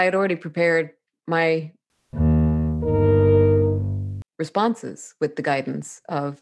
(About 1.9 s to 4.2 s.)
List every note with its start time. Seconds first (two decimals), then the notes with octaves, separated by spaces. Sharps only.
2.15 D#2
2.83 G1 D#4 A#4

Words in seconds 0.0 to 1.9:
I had already prepared my